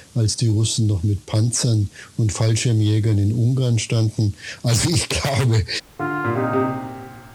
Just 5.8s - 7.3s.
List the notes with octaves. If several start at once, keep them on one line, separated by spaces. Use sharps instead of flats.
D3 F4
A#2
C3 D#4
C3